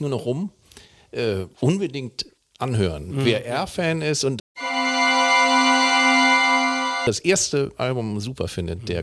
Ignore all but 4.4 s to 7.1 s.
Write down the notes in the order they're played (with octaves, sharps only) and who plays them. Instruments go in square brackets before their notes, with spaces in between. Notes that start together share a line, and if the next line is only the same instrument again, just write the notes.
[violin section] C4 F5 B5 D6 F#6 C7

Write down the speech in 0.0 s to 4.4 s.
nur noch rum. Äh, unbedingt anhören. Wer R-Fan ist und